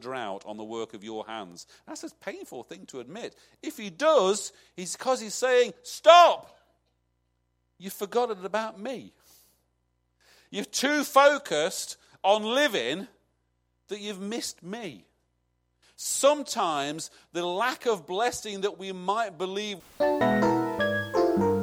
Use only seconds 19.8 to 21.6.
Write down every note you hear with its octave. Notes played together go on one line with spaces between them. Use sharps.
D4 F#4 A5
B2 G#3 B4 E5 F#5 A#6
E4 A#4 B4 E5 A5
G#2 D5 G#6
E4 F4 G4 A4 C5
G2 A#4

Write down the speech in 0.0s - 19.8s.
drought on the work of your hands. That's a painful thing to admit. If He does, it's because He's saying, Stop! You've forgotten about me. You're too focused on living that you've missed me. Sometimes the lack of blessing that we might believe